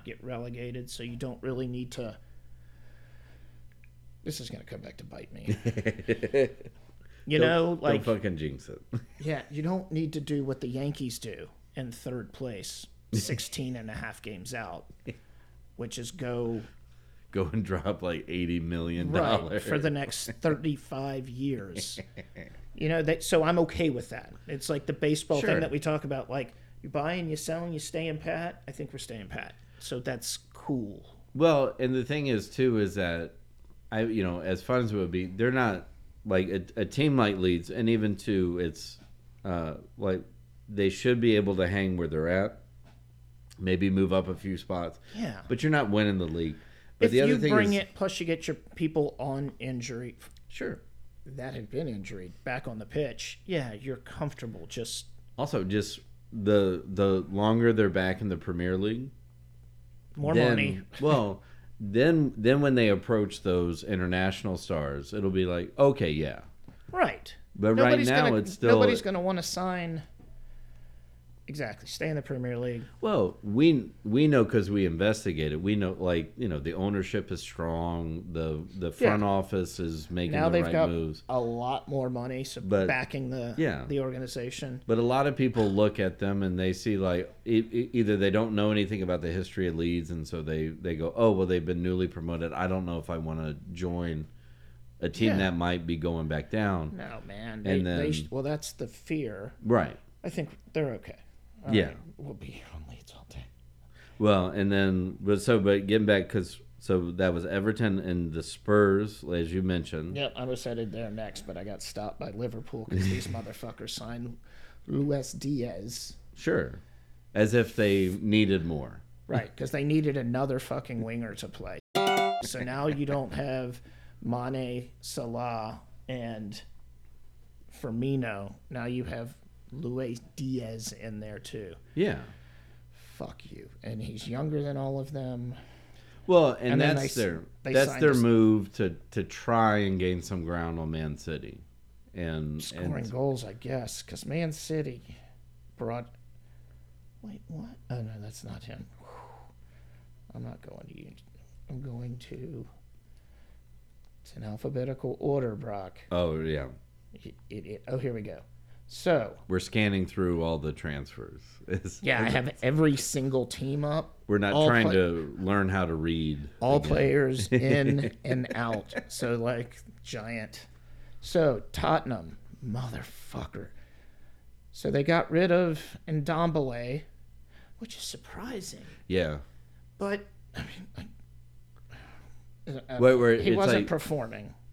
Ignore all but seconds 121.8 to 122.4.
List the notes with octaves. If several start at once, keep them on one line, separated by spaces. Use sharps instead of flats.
G3 F5
F#5
F5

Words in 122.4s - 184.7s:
So now you don't have Mane, Salah, and Firmino. Now you have Luis Diaz in there too. Yeah. Fuck you. And he's younger than all of them. Well, and, And that's they their they that's their us- move to to try and gain some ground on Man City, and Scoring and goals, I guess, because Man City brought. Wait, what? Oh no, that's not him. I'm not going to you. I'm going to. It's in alphabetical order, Brock. oh yeah, It, it, it- oh, here we go. So, we're scanning through all the transfers. Yeah, I have every single team up. we're not all trying play- to learn how to read. all again. players in and out. So like giant. So Tottenham, motherfucker. So they got rid of Ndombele, which is surprising. Yeah. But I mean, I, uh, Wait, wait, he wasn't like- performing.